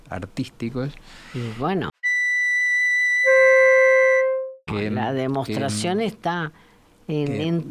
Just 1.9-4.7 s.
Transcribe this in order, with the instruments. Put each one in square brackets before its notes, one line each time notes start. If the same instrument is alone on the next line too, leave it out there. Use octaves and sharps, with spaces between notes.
[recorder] B6
[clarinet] C5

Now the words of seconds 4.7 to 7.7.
la demostración está en,